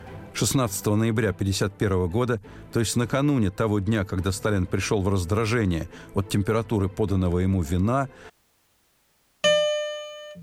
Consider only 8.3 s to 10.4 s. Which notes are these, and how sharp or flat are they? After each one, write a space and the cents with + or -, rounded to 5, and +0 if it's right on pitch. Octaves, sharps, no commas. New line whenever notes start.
D5 +35